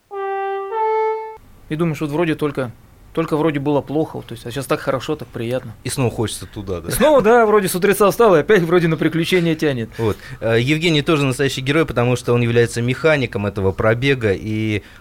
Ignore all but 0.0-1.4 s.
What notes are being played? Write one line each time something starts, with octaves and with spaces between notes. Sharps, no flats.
G4
A4